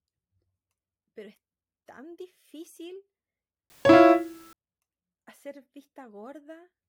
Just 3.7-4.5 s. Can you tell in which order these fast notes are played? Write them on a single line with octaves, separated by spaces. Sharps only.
C#5 E4 F4